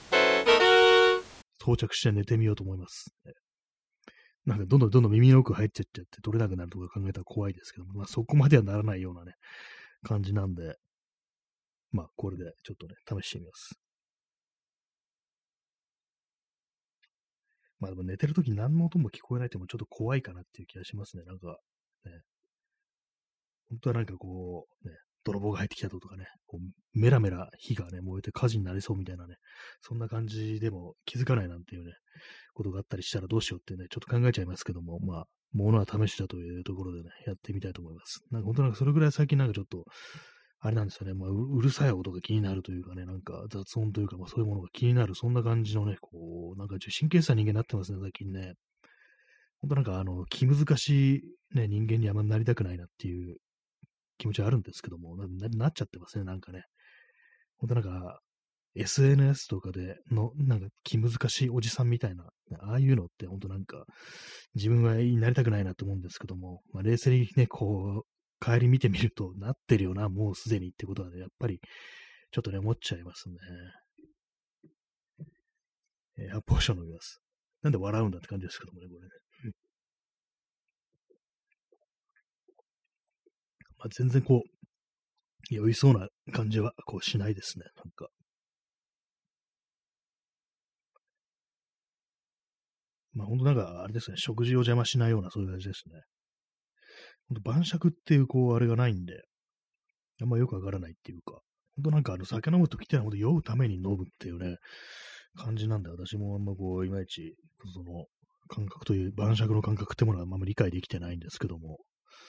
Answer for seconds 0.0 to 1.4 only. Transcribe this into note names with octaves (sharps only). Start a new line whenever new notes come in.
F#3 C#4 E4 A4 B4 C5
A3 B3 D#4 A4 A#4
F#4 A#4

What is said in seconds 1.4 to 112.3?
装着して寝てみようと思います。なんかどんどんどんどん耳の奥入っちゃっちゃって取れなくなるとか考えたら怖いですけども、まあそこまではならないようなね、感じなんで、まあこれでちょっとね、試してみます。まあでも寝てるとき何の音も聞こえないってもちょっと怖いかなっていう気がしますね。なんか、ね。本当はなんかこう、ね、泥棒が入ってきたとかね、こうメラメラ火がね、燃えて火事になりそうみたいなね、そんな感じでも気づかないなんていうね、ことがあったりしたらどうしようってね、ちょっと考えちゃいますけども、まあ、ものは試しだというところでね、やってみたいと思います。なんか本当なんかそれぐらい最近なんかちょっと、あれなんですよね、まあう、るさい音が気になるというかね、なんか雑音というか、まあそういうものが気になる、そんな感じのね、こう、なんか神経質な人間になってますね、最近ね。本当なんかあの、気難しいね、人間にあんまなりたくないなっていう気持ちはあるんですけども、ななっちゃってますね、なんかね。ほんとなんか、SNS とかでの、なんか気難しいおじさんみたいな、ああいうのって本当なんか、自分はなりたくないなと思うんですけども、まあ、冷静にね、こう、帰り見てみると、なってるよな、もうすでにってことはね、やっぱり、ちょっとね、思っちゃいますね。えー、発泡酒飲みます。なんで笑うんだって感じですけどもね、これね。まあ、全然こう、酔いそうな感じはこうしないですね、なんか。まあ本当なんか、あれですね、食事を邪魔しないようなそういう感じですね。本当晩酌っていうこう、あれがないんで、あんまよくわからないっていうか、本当なんかあの酒飲むときってのは酔うために飲むっていうね、感じなんで、私もあんまこう、いまいち、その、感覚という、晩酌の感覚ってものはあんま理解できてないんですけども、